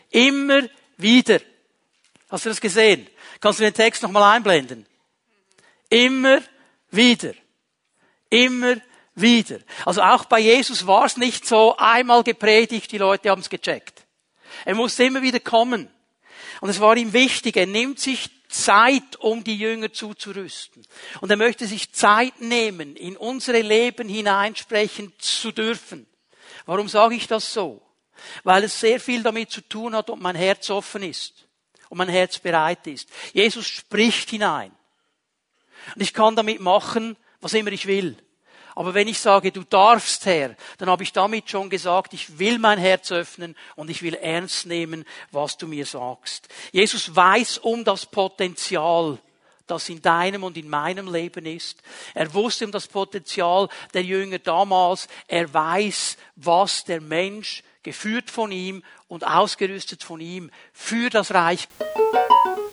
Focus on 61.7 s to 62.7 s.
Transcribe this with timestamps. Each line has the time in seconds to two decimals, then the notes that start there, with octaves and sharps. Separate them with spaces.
61.80 D#5
61.96 A4 A5
62.13 A#4 C5 D5 F#5
62.30 C#5 A#5 B5
62.45 F#4
62.57 G#4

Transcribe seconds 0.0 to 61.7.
Immer wieder. Hast du das gesehen? Kannst du den Text nochmal einblenden? Immer wieder. Immer wieder. Also auch bei Jesus war es nicht so einmal gepredigt, die Leute haben es gecheckt. Er musste immer wieder kommen. Und es war ihm wichtig, er nimmt sich Zeit, um die Jünger zuzurüsten. Und er möchte sich Zeit nehmen, in unsere Leben hineinsprechen zu dürfen. Warum sage ich das so? Weil es sehr viel damit zu tun hat, ob mein Herz offen ist und mein Herz bereit ist. Jesus spricht hinein. Und ich kann damit machen, was immer ich will. Aber wenn ich sage, du darfst, Herr, dann habe ich damit schon gesagt, ich will mein Herz öffnen und ich will ernst nehmen, was du mir sagst. Jesus weiß um das Potenzial, das in deinem und in meinem Leben ist. Er wusste um das Potenzial der Jünger damals. Er weiß, was der Mensch geführt von ihm und ausgerüstet von ihm für das Reich